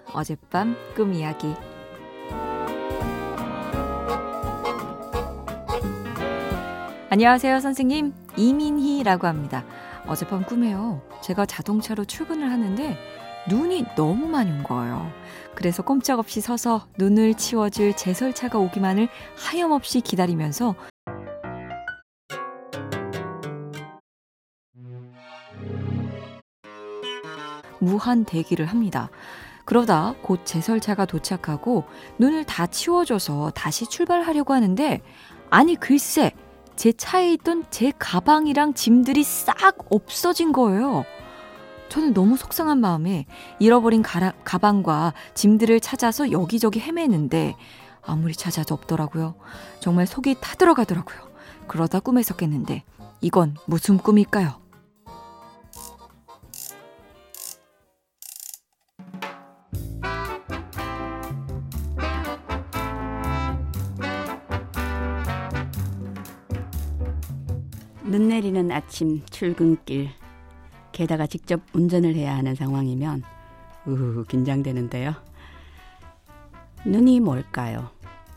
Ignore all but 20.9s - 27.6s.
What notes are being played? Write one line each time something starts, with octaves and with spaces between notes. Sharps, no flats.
G1
D5
B1
F5
F#6
B3 C4 F#4 C#5 F5 F#5
G#2 C#3 D4
G2 A#2 G3 E4 G4
E3 G3 A#3 F#4
D3
D#4 G5 C6
B2
D#5 G5 A5 A#5 C#6 F6
G2 C3 A#3 G#4
C#5 D#5 E5 B5 C#6
G#2
B3
D#3
D3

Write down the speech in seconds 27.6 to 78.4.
무한 대기를 합니다. 그러다 곧 제설차가 도착하고 눈을 다 치워줘서 다시 출발하려고 하는데 아니 글쎄 제 차에 있던 제 가방이랑 짐들이 싹 없어진 거예요. 저는 너무 속상한 마음에 잃어버린 가라, 가방과 짐들을 찾아서 여기저기 헤매는데 아무리 찾아도 없더라고요. 정말 속이 타들어가더라고요. 그러다 꿈에서 깼는데 이건 무슨 꿈일까요? 눈 내리는 아침 출근길 게다가 직접 운전을 해야 하는 상황이면 우후 긴장되는데요. 눈이 뭘까요?